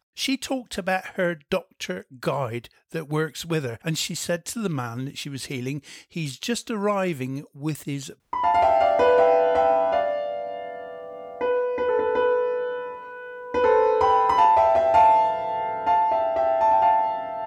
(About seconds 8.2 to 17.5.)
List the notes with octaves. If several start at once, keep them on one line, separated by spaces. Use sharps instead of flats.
B5
F5 A5
F5
E5 G5
D5 F5
B4
E5 G5
E5 G5
D5 F5
B4
B4
A4
B4
B4
B4
A4 C5
G5 B5
B5
F5 A5
E5 G5
E5 G5
F5 A5
F5 A5
E5 G5
E5 G5
A5
G5
F5 A5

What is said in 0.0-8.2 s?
She talked about her doctor guide that works with her. And she said to the man that she was healing, he's just arriving with his